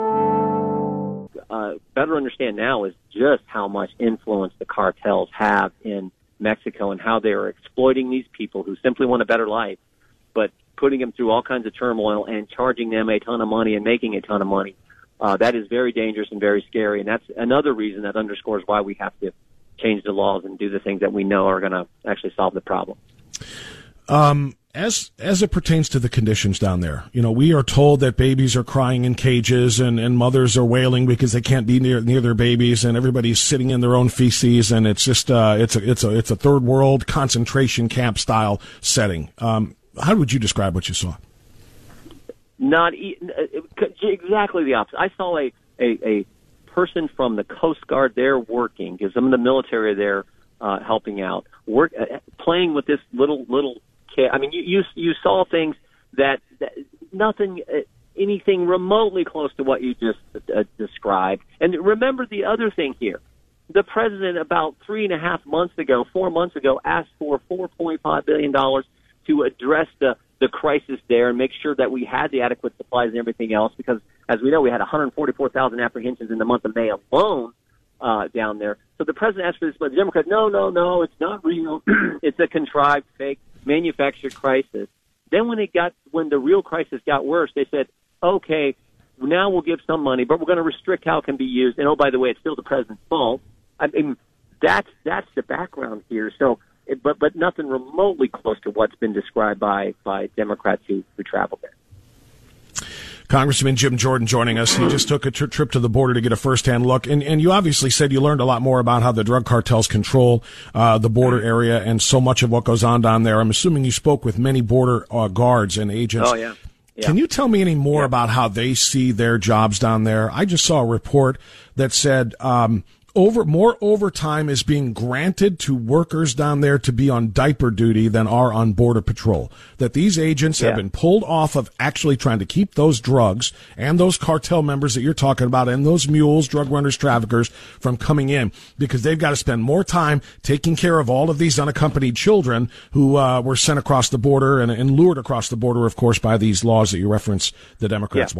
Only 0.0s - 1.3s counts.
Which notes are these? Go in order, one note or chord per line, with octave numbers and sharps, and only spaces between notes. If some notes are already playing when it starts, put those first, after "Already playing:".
Already playing: A3 A4
G2 D3 G3 C4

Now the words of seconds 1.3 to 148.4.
uh, better understand now is just how much influence the cartels have in Mexico and how they are exploiting these people who simply want a better life, but putting them through all kinds of turmoil and charging them a ton of money and making a ton of money. Uh, that is very dangerous and very scary, and that's another reason that underscores why we have to change the laws and do the things that we know are going to actually solve the problem. Um, as as it pertains to the conditions down there, you know, we are told that babies are crying in cages and, and mothers are wailing because they can't be near near their babies, and everybody's sitting in their own feces, and it's just uh, it's a it's a it's a third world concentration camp style setting. Um, how would you describe what you saw? Not e- uh, exactly the opposite. I saw a a, a person from the Coast Guard there working, because some of the military there uh, helping out, work uh, playing with this little little. I mean, you you, you saw things that, that nothing. Uh, anything remotely close to what you just uh, described. And remember the other thing here. The president about three and a half months ago, four months ago, asked for $4.5 billion to address the, the crisis there and make sure that we had the adequate supplies and everything else because as we know, we had 144,000 apprehensions in the month of May alone uh, down there. So the president asked for this, but the Democrats, no, no, no, it's not real. it's a contrived, fake, manufactured crisis. Then when it got, when the real crisis got worse, they said, okay, now we'll give some money, but we're going to restrict how it can be used. And oh, by the way, it's still the president's fault. I mean, that's that's the background here. So, but but nothing remotely close to what's been described by by Democrats who who travel there. Congressman Jim Jordan joining us. He just took a tri- trip to the border to get a firsthand look, and and you obviously said you learned a lot more about how the drug cartels control uh, the border area and so much of what goes on down there. I'm assuming you spoke with many border uh, guards and agents. Oh yeah. Yeah. Can you tell me any more yeah. about how they see their jobs down there? I just saw a report that said um, over more overtime is being granted to workers down there to be on diaper duty than are on border patrol. That these agents have been pulled off of actually trying to keep those drugs and those cartel members that you're talking about and those mules, drug runners, traffickers from coming in because they've got to spend more time taking care of all of these unaccompanied children who uh, were sent across the border and, and lured across the border, of course, by these laws that you reference the Democrats Yeah.